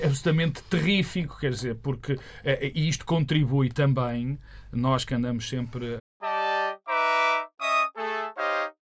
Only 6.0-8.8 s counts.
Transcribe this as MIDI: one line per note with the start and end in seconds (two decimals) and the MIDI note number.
6.23 6.71 55
6.23 6.71 67
6.23 6.71 74
6.23 6.71 75
6.23 6.71 81
6.89 7.42 63
6.89 7.42 71
6.89 7.42 76
6.89 7.42 82
6.89 7.42 86
7.61 7.84 61
7.61 7.84 75
7.61 7.84 76
7.61 7.84 85
7.61 7.84 87
7.97 8.28 57
7.97 8.28 68
7.97 8.28 69
8.37 8.65 63
8.37 8.65 67
8.37 8.65 72
8.37 8.65 73
8.37 8.65 75
8.37 8.65 77